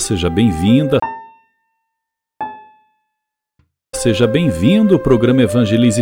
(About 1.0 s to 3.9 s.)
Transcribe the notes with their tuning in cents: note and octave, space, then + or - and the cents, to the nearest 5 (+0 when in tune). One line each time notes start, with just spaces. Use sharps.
A5 +40
A5 -35